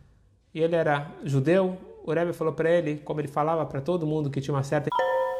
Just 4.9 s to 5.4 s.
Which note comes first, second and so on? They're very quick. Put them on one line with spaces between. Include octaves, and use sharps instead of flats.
B5 A#5 C5